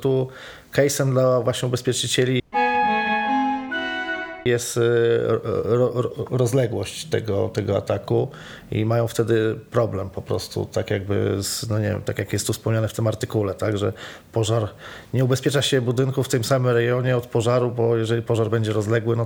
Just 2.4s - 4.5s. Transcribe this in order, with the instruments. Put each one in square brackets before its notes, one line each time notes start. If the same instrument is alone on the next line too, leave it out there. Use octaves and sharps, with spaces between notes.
[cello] B3 [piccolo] G#5
[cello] A3
C4
[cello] E4 F#4 [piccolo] F#6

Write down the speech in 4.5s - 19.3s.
jest rozległość tego, tego ataku i mają wtedy problem po prostu, tak jakby, z, no nie wiem, tak jak jest tu wspomniane w tym artykule, tak, że pożar, nie ubezpiecza się budynku w tym samym rejonie od pożaru, bo jeżeli pożar będzie rozległy, no